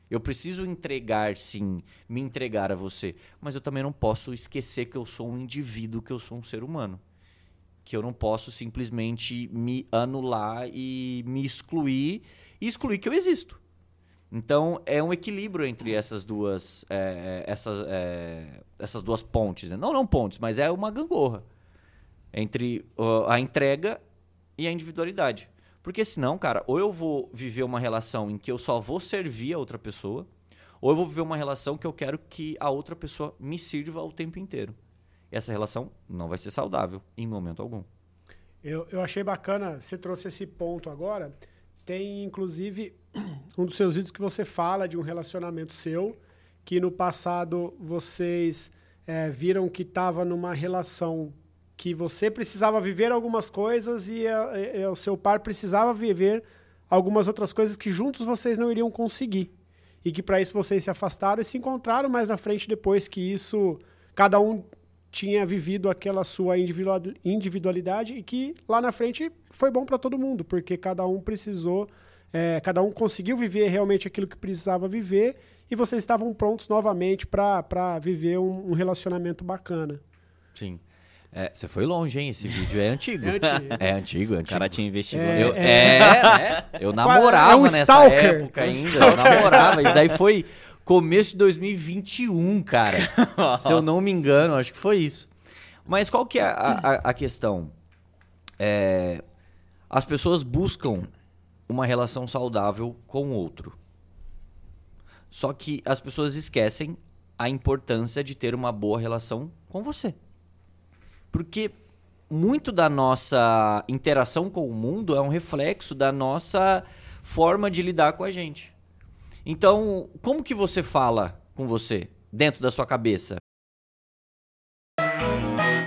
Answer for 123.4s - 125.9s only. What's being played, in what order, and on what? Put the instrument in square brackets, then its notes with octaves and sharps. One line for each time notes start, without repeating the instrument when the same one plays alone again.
[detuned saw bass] D#3 [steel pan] E5
[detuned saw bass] A#1 [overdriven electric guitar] A#2 [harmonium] G#3 B4
[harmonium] G#2
[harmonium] B2 [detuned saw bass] E3 [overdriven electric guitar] D4 G#5 [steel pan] D#5